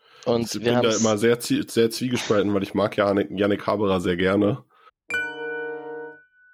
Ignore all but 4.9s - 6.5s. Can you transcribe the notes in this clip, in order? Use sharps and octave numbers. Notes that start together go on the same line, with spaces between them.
D3 D#4 A#4 F#6 D7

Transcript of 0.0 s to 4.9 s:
und ich wir bin da immer sehr, sehr zwiegespalten, weil ich mag Janik, Yannick Haberer sehr gerne.